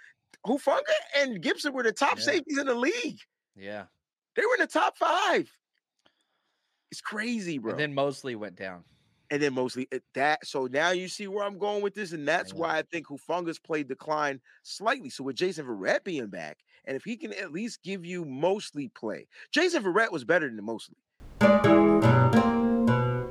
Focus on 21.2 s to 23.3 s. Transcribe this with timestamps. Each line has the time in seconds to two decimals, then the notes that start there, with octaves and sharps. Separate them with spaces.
21.41 G#3 D5
21.64 E3 G#3 G#4
22.02 G2 B2 F#3
22.33 A#3 C4
22.87 B2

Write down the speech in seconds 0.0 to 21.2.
Hufanga and Gipson were the top yeah. safeties in the league. Yeah. They were in the top five. It's crazy, bro. And then Moseley went down and then mostly that. So now you see where I'm going with this, and that's yeah. why I think Hufanga's played decline slightly. So with Jason Verrett being back, and if he can at least give you Moseley play, Jason Verrett was better than Moseley.